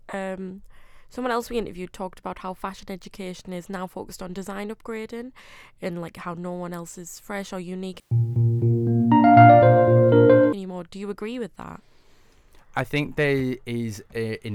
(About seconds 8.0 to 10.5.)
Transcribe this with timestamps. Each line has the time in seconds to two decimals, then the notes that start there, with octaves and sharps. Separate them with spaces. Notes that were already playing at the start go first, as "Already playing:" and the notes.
8.11 A#2
8.36 A#2
8.62 A#2
8.87 A#3
9.12 D4 A#5
9.24 F5
9.37 A#2 F5
9.49 D5
9.62 A#2 C5
9.87 A#2
10.12 D4 A#4
10.30 C5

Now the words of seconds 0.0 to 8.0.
Um, someone else we interviewed talked about how fashion education is now focused on design upgrading and like how no one else is fresh or unique